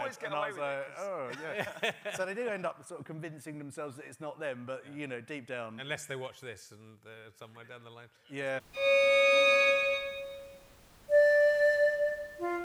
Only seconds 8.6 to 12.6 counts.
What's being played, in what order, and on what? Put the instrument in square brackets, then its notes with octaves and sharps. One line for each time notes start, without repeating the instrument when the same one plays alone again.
[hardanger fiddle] C#5 D#6
[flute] D5
F4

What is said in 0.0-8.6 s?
always get and I was with it like, oh, yeah. so they do end up sort of convincing themselves that it's not them, but, you know, deep down, Unless they watch this and uh, somewhere down the line, Yeah.